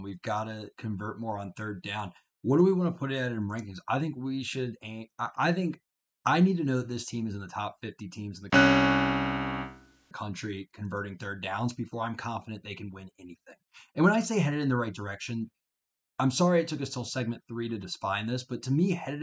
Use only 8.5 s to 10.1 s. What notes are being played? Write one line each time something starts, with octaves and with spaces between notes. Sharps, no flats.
C2 C#4 F#6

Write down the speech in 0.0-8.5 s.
We've got to convert more on third down. What do we want to put it in rankings? I think we should. I think I need to know that this team is in the top 50 teams in the